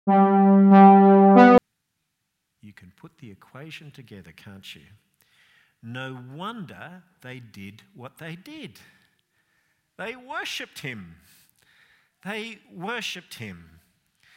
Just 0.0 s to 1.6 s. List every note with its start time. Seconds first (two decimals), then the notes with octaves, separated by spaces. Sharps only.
0.07 G3
0.71 G3
1.35 B3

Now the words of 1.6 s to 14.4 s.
You can put the equation together, can't you? No wonder they did what they did. They worshipped him. They worshipped him.